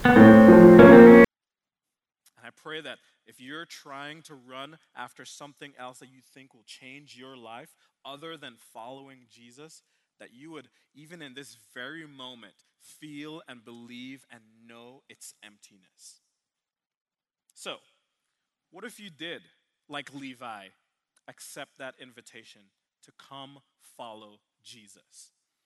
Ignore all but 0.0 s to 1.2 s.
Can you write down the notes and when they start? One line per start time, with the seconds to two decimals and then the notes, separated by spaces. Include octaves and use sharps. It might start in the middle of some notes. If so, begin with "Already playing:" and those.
0.05 B3
0.16 A2 C4
0.48 F3
0.79 A#3 C#4
0.92 C4
1.07 C#4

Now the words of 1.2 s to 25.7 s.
And I pray that if you're trying to run after something else that you think will change your life other than following Jesus, that you would, even in this very moment, feel and believe and know its emptiness. So, what if you did like Levi accept that invitation to come follow Jesus?